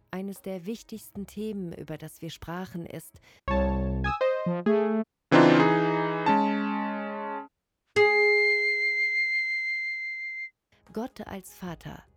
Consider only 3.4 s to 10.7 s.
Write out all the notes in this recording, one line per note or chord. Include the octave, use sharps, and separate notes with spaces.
C2 C#5 A5
G#5 D#6 E6
C5 D#5
F3
A3 G#4
C#3 E3 C4 D4 D#4 F4
E3 D#4 G#4
G#3 C#4 A5
G#4 C7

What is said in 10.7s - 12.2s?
Gott als Vater.